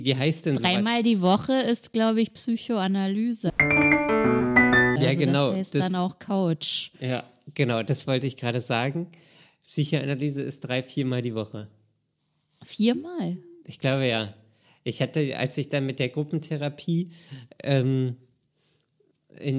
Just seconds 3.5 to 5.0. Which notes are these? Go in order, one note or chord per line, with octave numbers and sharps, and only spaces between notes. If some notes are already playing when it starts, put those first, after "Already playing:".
D3 C7
D7
D4
D7
D4 C7
A3
B2
B2
B3 B6
B2 A6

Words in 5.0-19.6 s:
Ja, also genau, Das heißt das- dann auch Couch. Ja, genau, das wollte ich gerade sagen. Psychoanalyse ist drei, viermal die Woche. Viermal. Ich glaube ja. Ich hatte, als ich dann mit der Gruppentherapie ähm, in